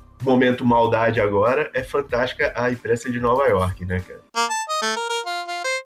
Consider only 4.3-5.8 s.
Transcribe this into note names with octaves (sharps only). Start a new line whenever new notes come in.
A#3
A5
D#5
A3
A#4
A#4
F4
F4
C5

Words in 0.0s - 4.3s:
Momento maldade agora é fantástica a imprensa de Nova York, né, cara?